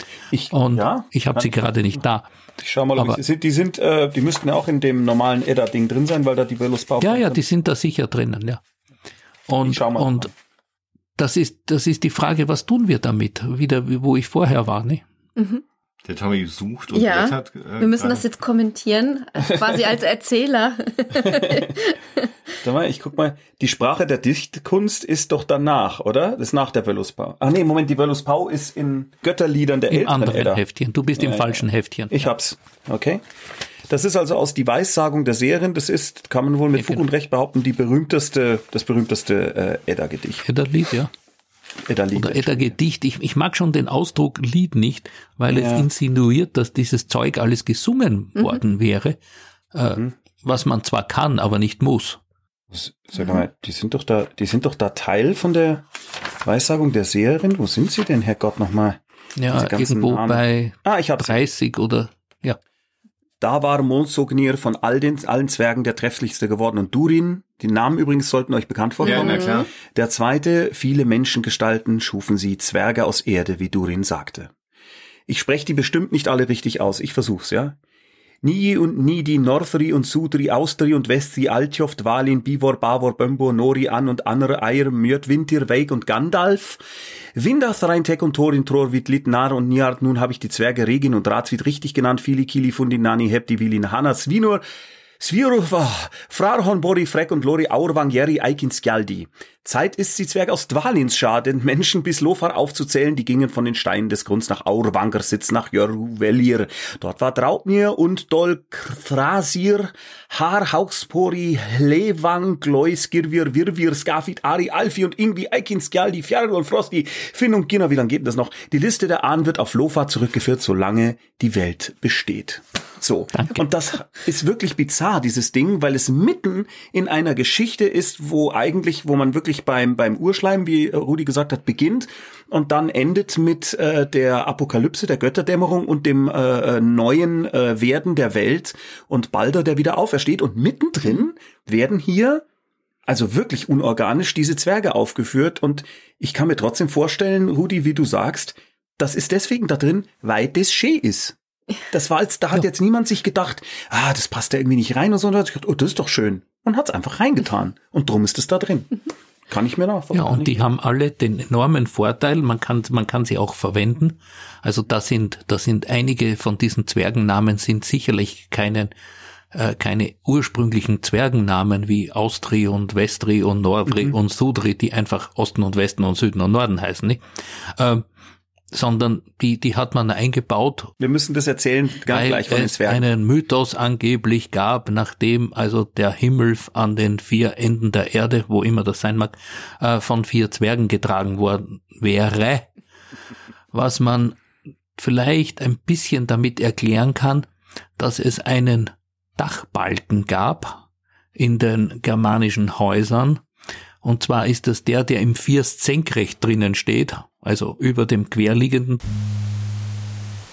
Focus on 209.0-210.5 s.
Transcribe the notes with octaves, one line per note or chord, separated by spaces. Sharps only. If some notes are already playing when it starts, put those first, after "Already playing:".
G#2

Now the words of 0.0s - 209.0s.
Ich, und ja, ich habe sie gerade nicht da. Ich schau mal, ob ich, sind, die sind, äh, die müssten ja auch in dem normalen Edda-Ding drin sein, weil da die Velospau. Ja, ja, die sind da sicher drinnen, ja. Und, und das ist, das ist die Frage, was tun wir damit? Wieder, wo ich vorher war, ne? Mhm. Der Tommy sucht und ja, blättert. Äh, wir müssen das jetzt kommentieren, quasi als Erzähler. Sag mal, ich guck mal, die Sprache der Dichtkunst ist doch danach, oder? Das ist nach der Veluspau. Ach nee, Moment, die Veluspau ist in Götterliedern der Im anderen Edda. Heftchen. Du bist ja, im falschen Heftchen. Ich hab's. Okay. Das ist also aus die Weissagung der Serien. Das ist, kann man wohl mit Fug und Recht behaupten, die berühmteste, das berühmteste äh, Edda-Gedicht. Edda-Lied, ja. Edda-Lied. Oder Edda-Gedicht. Ich, ich mag schon den Ausdruck Lied nicht, weil ja. es insinuiert, dass dieses Zeug alles gesungen mhm. worden wäre, äh, mhm. was man zwar kann, aber nicht muss. Sag mal, die sind doch da, die sind doch da Teil von der Weissagung der Seherin. Wo sind sie denn, Herrgott, nochmal? Ja, irgendwo Namen. bei ah, ich 30 oder, ja. Da war Monsognir von all den, allen Zwergen der trefflichste geworden und Durin, die Namen übrigens sollten euch bekannt vorkommen. Ja, na klar. Der zweite, viele Menschengestalten schufen sie Zwerge aus Erde, wie Durin sagte. Ich spreche die bestimmt nicht alle richtig aus, ich versuch's, ja. Nie und nie die Northri und Sudri, Austri und Westri, Altjoft, Valin, Bivor, Bavor, Bömbo, Nori, An und Anre, Eier, Mjörd, Wintir, Veig und Gandalf. Windath, Reintek und Thorin, Trorwit, Lit, Nar und Niard, nun habe ich die Zwerge Regin und Ratswit richtig genannt, Fili, Kili, Fundi, Nani, Hepti, Vilin, Hanna, Svinur, Svirova, Frarhon Bori Freck und Lori Aurwang Jerry Eikinskjaldi. Zeit ist sie Zwerg aus Dwalinsschar, den Menschen bis Lofar aufzuzählen, die gingen von den Steinen des Grunds nach Aurwanger Sitz nach Jörvelir. Dort war Draupnir und Dol Thrasir, Har Hauchspori, Lewang, Glois, Girvir, Virvir, Skafit, Ari, Alfi und Ingvi, Eikinskjaldi, Fjarl und Frosti, Finn und Ginner, wie lange geht das noch? Die Liste der Ahnen wird auf Lofar zurückgeführt, solange die Welt besteht. So. Danke. Und das ist wirklich bizarr, dieses Ding, weil es mitten in einer Geschichte ist, wo eigentlich, wo man wirklich beim, beim Urschleim, wie Rudi gesagt hat, beginnt und dann endet mit äh, der Apokalypse, der Götterdämmerung und dem äh, äh, neuen äh, Werden der Welt und Balder, der wieder aufersteht. Und mittendrin werden hier also wirklich unorganisch diese Zwerge aufgeführt und ich kann mir trotzdem vorstellen, Rudi, wie du sagst, das ist deswegen da drin, weil das schön ist. Das war als, da hat jetzt niemand sich gedacht, ah, das passt da irgendwie nicht rein und so, und hat sich gedacht, oh, das ist doch schön. Und hat's einfach reingetan. Und drum ist es da drin. Kann ich mir da Ja, und die haben alle den enormen Vorteil, man kann, man kann sie auch verwenden. Also da sind, da sind einige von diesen Zwergennamen sind sicherlich keine, äh, keine ursprünglichen Zwergennamen wie Austri und Westri und Nordri und Sudri, die einfach Osten und Westen und Süden und Norden heißen, nicht? Ähm, sondern die, die hat man eingebaut, Wir müssen das erzählen, ganz weil gleich von den Zwergen. einen Mythos angeblich gab, nachdem also der Himmel an den vier Enden der Erde, wo immer das sein mag, äh, von vier Zwergen getragen worden wäre, was man vielleicht ein bisschen damit erklären kann, dass es einen Dachbalken gab in den germanischen Häusern, und zwar ist das der, der im First senkrecht drinnen steht, also über dem querliegenden